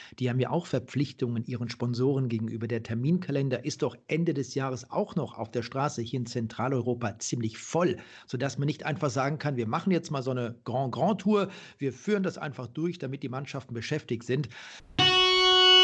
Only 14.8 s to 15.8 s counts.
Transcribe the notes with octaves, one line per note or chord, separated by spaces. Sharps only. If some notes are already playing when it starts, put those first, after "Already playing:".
F#4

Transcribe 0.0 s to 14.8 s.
Die haben ja auch Verpflichtungen ihren Sponsoren gegenüber. Der Terminkalender ist doch Ende des Jahres auch noch auf der Straße hier in Zentraleuropa ziemlich voll, sodass man nicht einfach sagen kann, wir machen jetzt mal so eine Grand Grand Tour, wir führen das einfach durch, damit die Mannschaften beschäftigt sind.